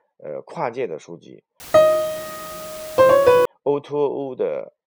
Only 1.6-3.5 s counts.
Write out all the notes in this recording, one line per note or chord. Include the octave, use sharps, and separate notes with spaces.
D#5
C5
C#5
B4